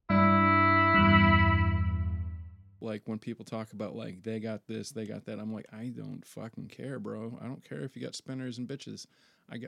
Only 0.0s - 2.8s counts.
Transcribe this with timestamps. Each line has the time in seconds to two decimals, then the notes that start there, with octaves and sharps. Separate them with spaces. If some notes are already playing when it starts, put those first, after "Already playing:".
0.10 G2 D4 E4
0.94 E2 G2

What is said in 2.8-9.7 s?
like when people talk about like they got this, they got that, I'm like, I don't fucking care, bro. I don't care if you got spinners and bitches. I,